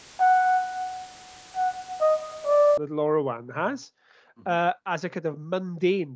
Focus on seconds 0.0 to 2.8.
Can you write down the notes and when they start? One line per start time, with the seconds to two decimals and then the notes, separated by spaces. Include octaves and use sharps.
0.21 F#5
1.56 F#5
2.01 D#5
2.47 D5